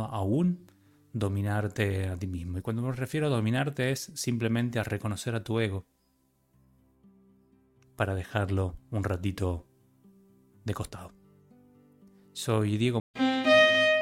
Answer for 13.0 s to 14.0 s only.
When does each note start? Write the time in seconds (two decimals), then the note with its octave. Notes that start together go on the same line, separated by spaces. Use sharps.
13.17 C4
13.48 D#5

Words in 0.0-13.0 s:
aún dominarte a ti mismo. Y cuando me refiero a dominarte es simplemente a reconocer a tu ego para dejarlo un ratito de costado. Soy Diego